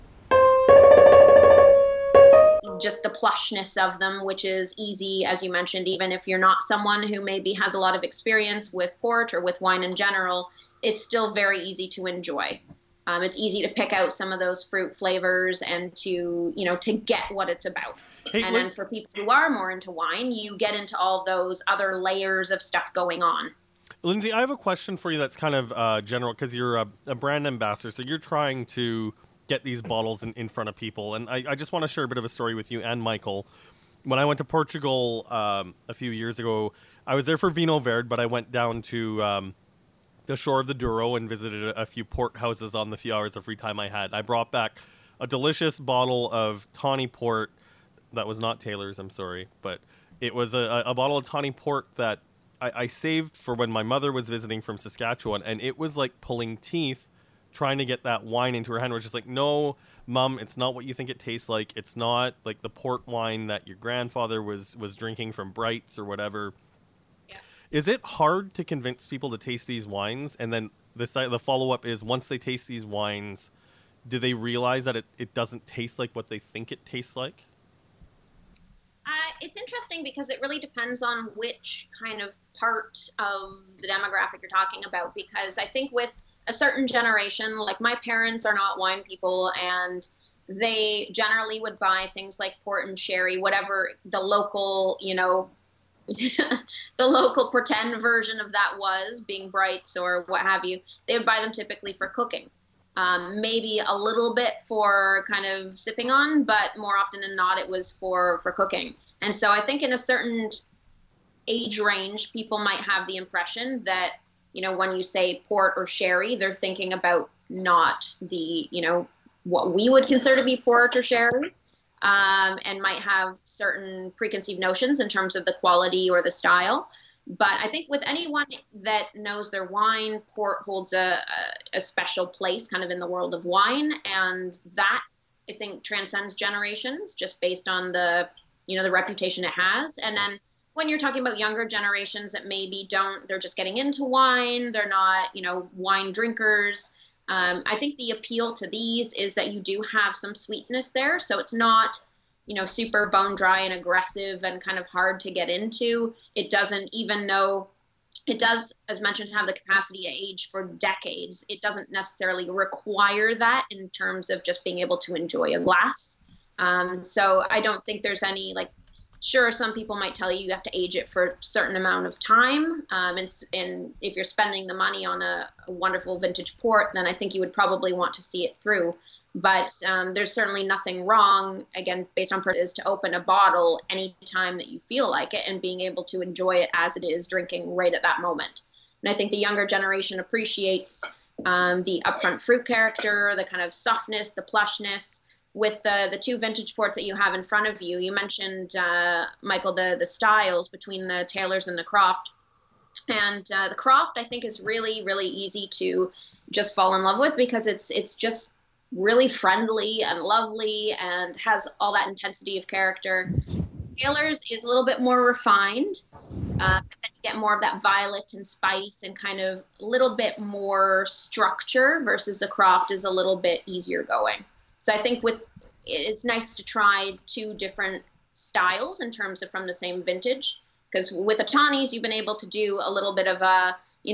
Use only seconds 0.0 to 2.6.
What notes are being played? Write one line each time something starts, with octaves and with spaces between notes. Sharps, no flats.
C5
C#5
D5
C#5
D5
C#5
D5
C#5
D5
C#5
D5
C#5
D5
C#5
C#5
D#5